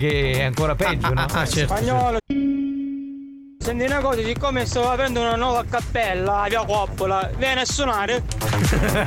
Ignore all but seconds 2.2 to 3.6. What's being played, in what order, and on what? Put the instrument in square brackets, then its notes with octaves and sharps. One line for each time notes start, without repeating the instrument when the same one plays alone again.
[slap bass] C#4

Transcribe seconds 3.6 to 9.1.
senti una cosa, siccome sto aprendo una nuova cappella via Coppola, vieni a suonare?